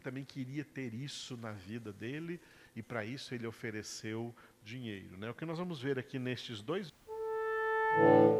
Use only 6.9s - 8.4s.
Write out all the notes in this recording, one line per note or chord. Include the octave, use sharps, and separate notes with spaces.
A4
A2 D3 E3